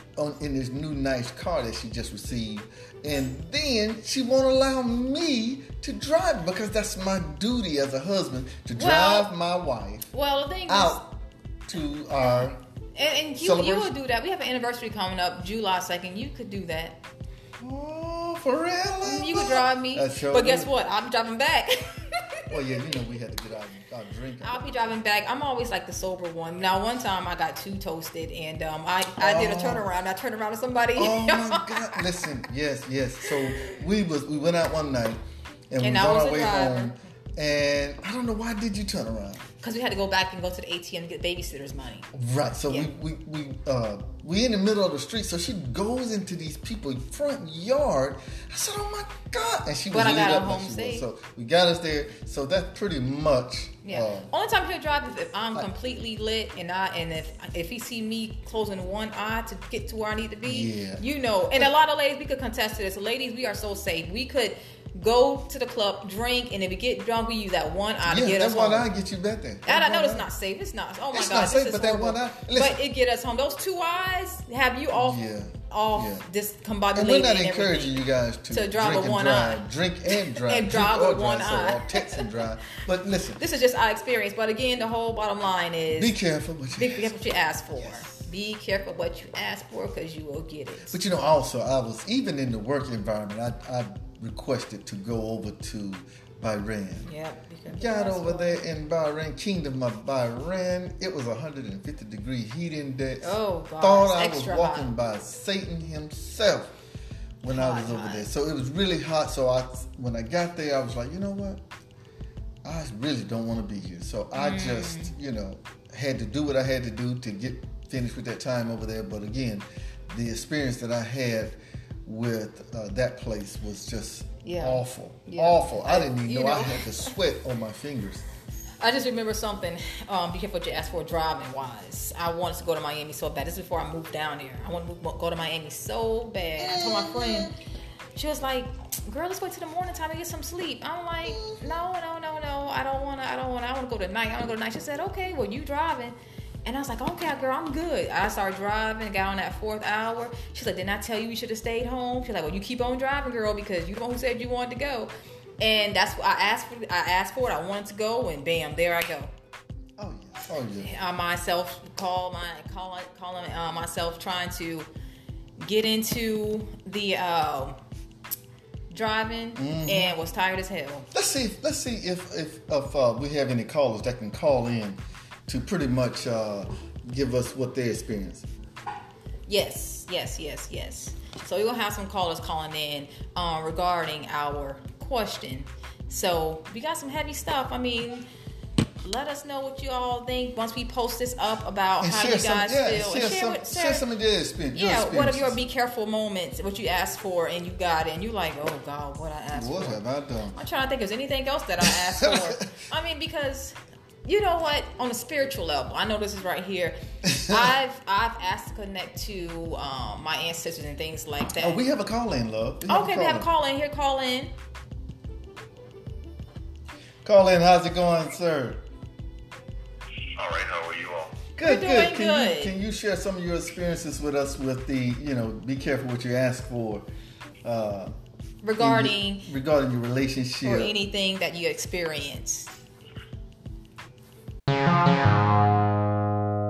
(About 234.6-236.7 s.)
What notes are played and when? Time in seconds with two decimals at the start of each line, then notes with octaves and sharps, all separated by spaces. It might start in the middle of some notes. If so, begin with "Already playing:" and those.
234.68 C#3
234.87 F3
235.06 C#3
235.25 G#2